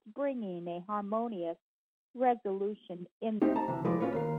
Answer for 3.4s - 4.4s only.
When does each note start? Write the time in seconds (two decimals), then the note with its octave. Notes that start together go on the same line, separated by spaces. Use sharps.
3.42 A3 C4 D#4 G4
3.56 A5 A#5
3.68 C3 E3
3.84 F3 G#3 A3 E4 B4 D5
4.00 C#4 D4 F4 B4 C#5
4.12 D#2 A#4 F5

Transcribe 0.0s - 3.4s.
bringing a harmonious resolution in